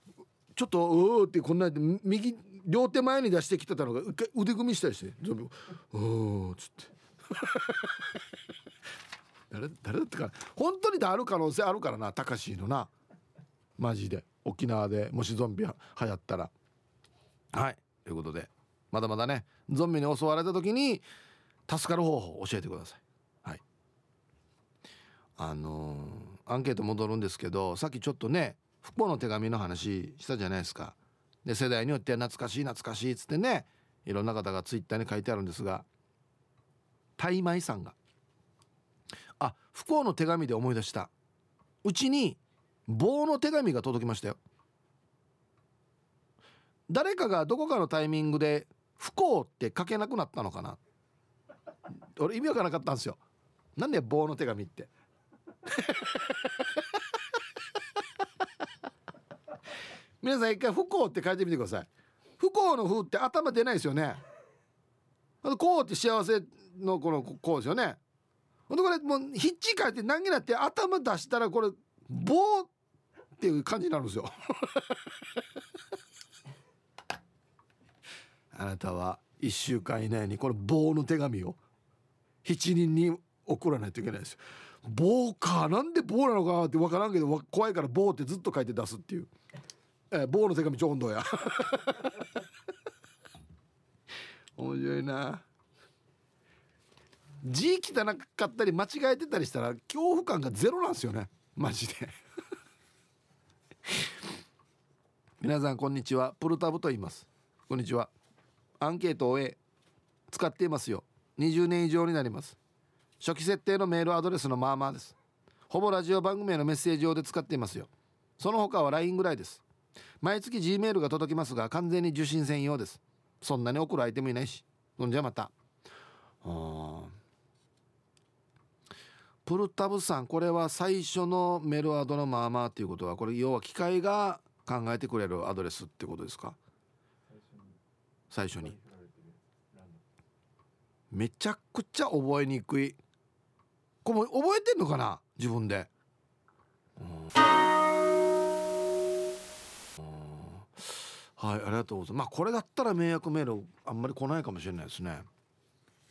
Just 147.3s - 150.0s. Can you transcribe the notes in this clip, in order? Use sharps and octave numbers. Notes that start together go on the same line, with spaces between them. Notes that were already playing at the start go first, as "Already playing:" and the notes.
F#3 D#4 D#5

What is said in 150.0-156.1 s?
はいありがとうございます。まあこれだったら迷惑メールあんまり来ないかもしれないですね。